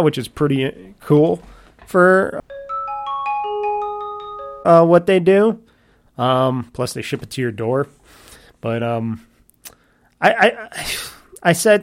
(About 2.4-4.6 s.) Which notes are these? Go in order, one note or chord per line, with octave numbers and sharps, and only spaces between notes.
C#5
E6
G#5
C#6
G#5
G#4
G#5
D#6
D#6
D#6
C#5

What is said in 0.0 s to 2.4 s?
which is pretty uh, cool for